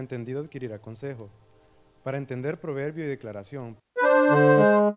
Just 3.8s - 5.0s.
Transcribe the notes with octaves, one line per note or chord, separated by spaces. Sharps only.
B4
D4 C5
D3
G#3